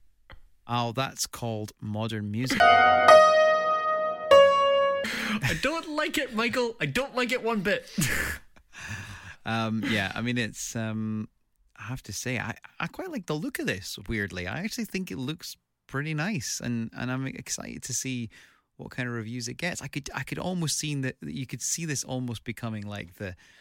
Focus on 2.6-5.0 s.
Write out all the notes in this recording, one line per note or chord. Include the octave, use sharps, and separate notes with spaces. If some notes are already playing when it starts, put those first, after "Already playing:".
Already playing: D#5 F5 F#5
D#5
C#5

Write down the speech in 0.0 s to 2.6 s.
Oh, that's called modern music.